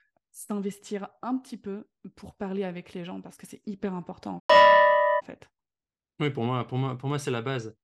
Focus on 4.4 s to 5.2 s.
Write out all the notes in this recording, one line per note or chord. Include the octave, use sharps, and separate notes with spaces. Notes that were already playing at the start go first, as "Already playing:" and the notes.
D5 D#5 B5